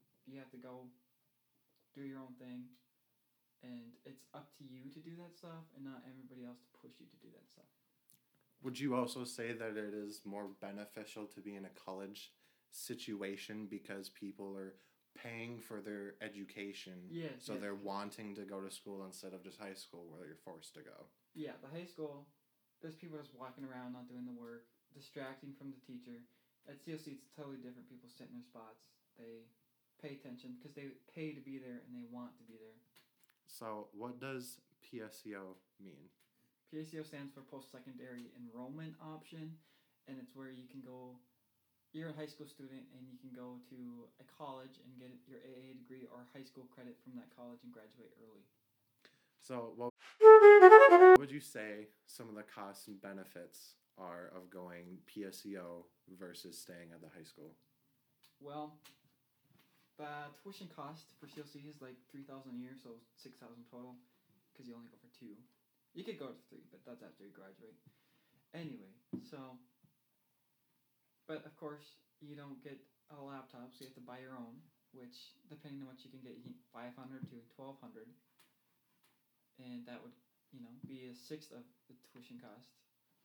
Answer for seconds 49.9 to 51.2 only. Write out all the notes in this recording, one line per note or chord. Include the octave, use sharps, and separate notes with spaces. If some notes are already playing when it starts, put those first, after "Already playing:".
A4
G#4
F#4
A4
C#5
F4
F#4